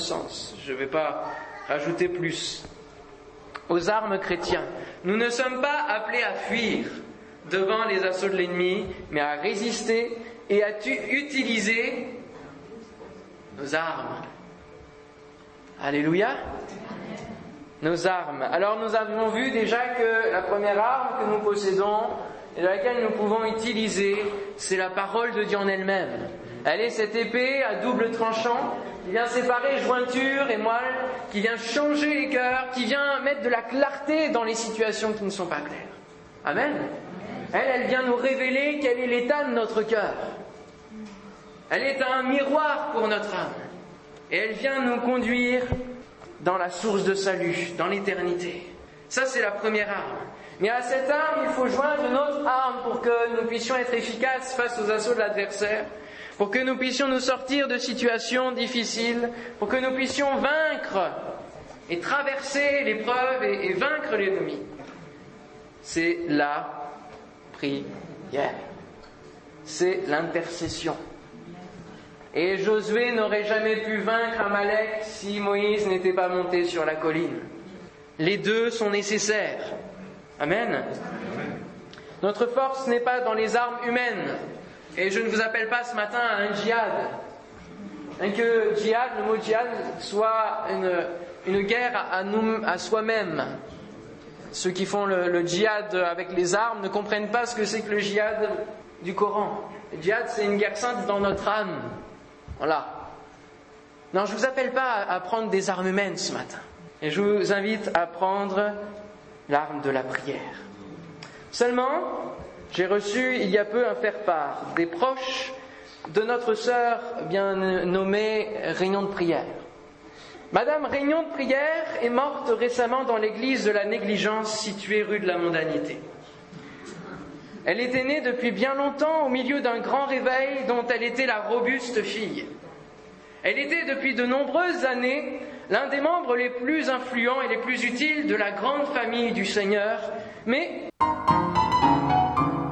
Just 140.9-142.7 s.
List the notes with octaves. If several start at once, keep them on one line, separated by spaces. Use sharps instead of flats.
G#1 A#5 C6
G#2 F3 A#5 C6
E1 A5 B5
B5
D2 C#3 E3 G#5 A#5
E1 F#5 G#5
D2 C#3 E3 C6 D6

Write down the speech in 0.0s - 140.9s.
sens. Je ne vais pas rajouter plus. Aux armes chrétiens, nous ne sommes pas appelés à fuir devant les assauts de l'ennemi, mais à résister et à utiliser nos armes? Alléluia. Nos armes. Alors nous avons vu déjà que la première arme que nous possédons et laquelle nous pouvons utiliser, c'est la parole de Dieu en elle-même. Elle est cette épée à double tranchant qui vient séparer jointure et moelle, qui vient changer les cœurs, qui vient mettre de la clarté dans les situations qui ne sont pas claires. Amen. Elle, elle vient nous révéler quel est l'état de notre cœur. Elle est un miroir pour notre âme. Et elle vient nous conduire dans la source de salut, dans l'éternité. Ça, c'est la première arme. Mais à cette arme, il faut joindre une autre arme pour que nous puissions être efficaces face aux assauts de l'adversaire, pour que nous puissions nous sortir de situations difficiles, pour que nous puissions vaincre et traverser l'épreuve et, et vaincre l'ennemi. C'est la prière. C'est l'intercession. Et Josué n'aurait jamais pu vaincre Amalek si Moïse n'était pas monté sur la colline. Les deux sont nécessaires. Amen. Notre force n'est pas dans les armes humaines. Et je ne vous appelle pas ce matin à un djihad. Hein, que djihad, le mot djihad, soit une, guerre à soi-même. Ceux qui font le, djihad avec les armes ne comprennent pas ce que c'est que le djihad du Coran. Le djihad, c'est une guerre sainte dans notre âme. Voilà. Non, je ne vous appelle pas à prendre des armes humaines ce matin. Et je vous invite à prendre l'arme de la prière. Seulement, j'ai reçu il y a peu un faire-part des proches de notre sœur bien nommée Réunion de prière. Madame Réunion de Prière est morte récemment dans l'église de la négligence située rue de la Mondanité. Elle était née depuis bien longtemps au milieu d'un grand réveil dont elle était la robuste fille. Elle était depuis de nombreuses années l'un des membres les plus influents et les plus utiles de la grande famille du Seigneur, mais